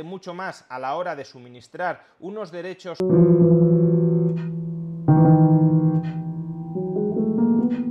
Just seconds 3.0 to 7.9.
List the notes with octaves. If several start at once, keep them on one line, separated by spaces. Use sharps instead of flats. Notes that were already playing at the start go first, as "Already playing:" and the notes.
Already playing: F#3
E3
F3
E3
D#3
E3
D#3
F#3
G#3
G#3
A3
A#3
B3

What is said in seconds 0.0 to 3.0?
mucho más a la hora de suministrar unos derechos